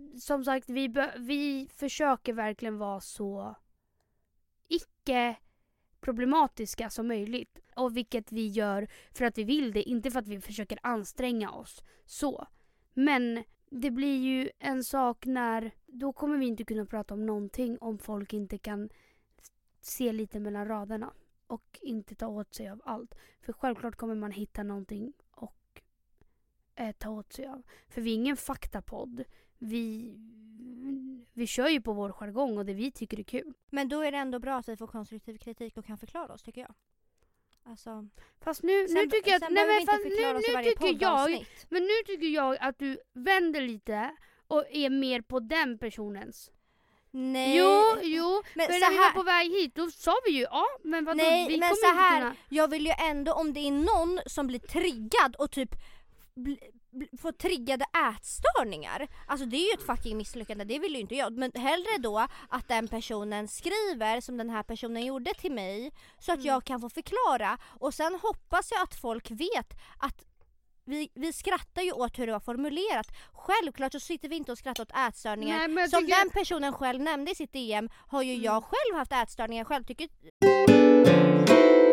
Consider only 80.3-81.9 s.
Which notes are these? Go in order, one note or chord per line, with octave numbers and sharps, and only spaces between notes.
G4 C5
B3 D4 G#4 A4
D3 F3 C#4 A4
D#4 E4 F#4 A4 B4 C5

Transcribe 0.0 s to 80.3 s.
som sagt, vi, vi försöker verkligen vara så icke problematiska som möjligt. Och vilket vi gör för att vi vill det, inte för att vi försöker anstränga oss. Så. Men det blir ju en sak när, då kommer vi inte kunna prata om någonting om folk inte kan se lite mellan raderna. Och inte ta åt sig av allt. För självklart kommer man hitta någonting och eh, ta åt sig av. För vi är ingen faktapodd. Vi, vi kör ju på vår jargong och det vi tycker är kul. Men då är det ändå bra att vi får konstruktiv kritik och kan förklara oss tycker jag. Alltså, Fast nu, sen, nu tycker jag sen nej men fast nu, nu tycker jag, men nu tycker jag att du vänder lite och är mer på den personens. Nej. Jo, jo, men för när vi var på väg hit då sa vi ju ja men vadå Nej vi men kommer så här, kunna. jag vill ju ändå om det är någon som blir triggad och typ få triggade ätstörningar. Alltså det är ju ett fucking misslyckande, det vill ju inte jag. Men hellre då att den personen skriver som den här personen gjorde till mig så att Mm. jag kan få förklara. Och sen hoppas jag att folk vet att vi, vi skrattar ju åt hur det var formulerat. Självklart så sitter vi inte och skrattar åt ätstörningar. Nej, Som Mm. den personen själv nämnde i sitt DM har ju jag själv haft ätstörningar själv. Tycker,